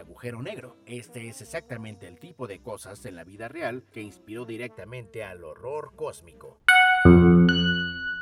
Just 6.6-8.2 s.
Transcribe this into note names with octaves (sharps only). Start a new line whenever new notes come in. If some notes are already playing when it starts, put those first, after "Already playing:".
F#5
F2
F#6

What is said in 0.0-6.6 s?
agujero negro. Este es exactamente el tipo de cosas en la vida real que inspiró directamente al horror cósmico.